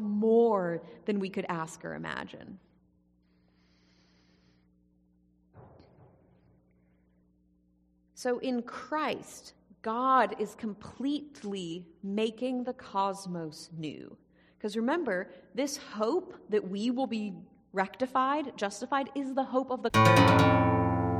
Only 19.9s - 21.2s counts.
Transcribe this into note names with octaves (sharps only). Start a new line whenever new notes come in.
A2
F3
F#2
F2
F2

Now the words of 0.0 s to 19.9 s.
more than we could ask or imagine. So in Christ, God is completely making the cosmos new. Because remember, this hope that we will be rectified, justified, is the hope of the